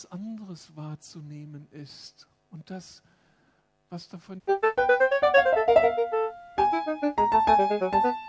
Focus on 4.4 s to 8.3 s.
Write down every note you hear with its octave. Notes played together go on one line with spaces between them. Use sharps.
G4
A4
B4 G5
B4
C5
C#5
D5 F#5
C#5
F5
C5
A4 E5
A#4 F5
E5
A#4 F5
A#4
A4
G4 G#5
E4
D#4
D4
G#3 A#5
A3 A5
A3 G#5
G3
G#3
F#3
G3 A5
B3